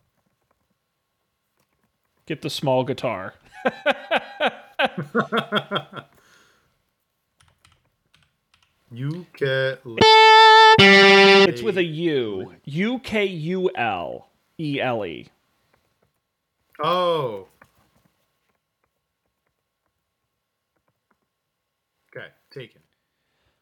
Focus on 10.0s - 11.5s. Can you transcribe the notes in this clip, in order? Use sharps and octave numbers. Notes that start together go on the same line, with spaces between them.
A4
G3